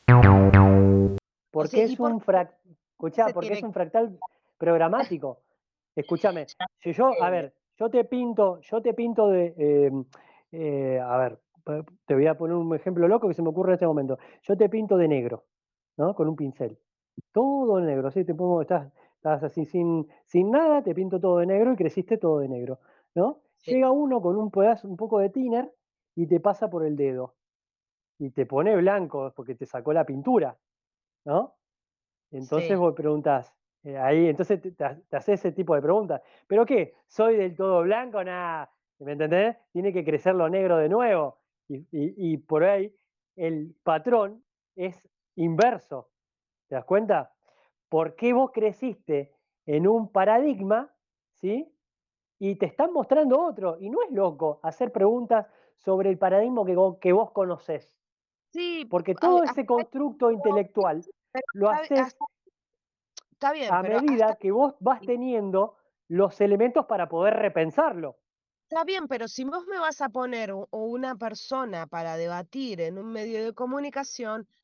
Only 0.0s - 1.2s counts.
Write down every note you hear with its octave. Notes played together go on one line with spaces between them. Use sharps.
B2
G2
G2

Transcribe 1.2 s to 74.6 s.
Porque es un porque es un fractal programático. Escúchame, si yo, a ver, yo te pinto, yo te pinto de, em, eh, a ver, te voy a poner un ejemplo loco que se me ocurre en este momento. Yo te pinto de negro, ¿no? Con un pincel todo negro, ¿sí? Te pongo, estás, estás así sin, sin nada, te pinto todo de negro y creciste todo de negro, ¿no? Llega uno con un pedazo, un poco de thinner y te pasa por el dedo y te pone blanco porque te sacó la pintura, ¿no? Entonces vos preguntás, eh, ahí, entonces te, haces ese tipo de preguntas. ¿Pero qué? ¿Soy del todo blanco? Nada, ¿me entendés? Tiene que crecer lo negro de nuevo. y por ahí el patrón es inverso. ¿Te das cuenta? ¿Por qué vos creciste en un paradigma, ¿sí? Y te están mostrando otro. Y no es loco hacer preguntas sobre el paradigma que vos, que vos conocés. Sí. Porque todo ese constructo intelectual lo haces está bien, a medida que vos vas teniendo los elementos para poder repensarlo. Está bien, pero si vos me vas a poner una persona para debatir en un medio de comunicación,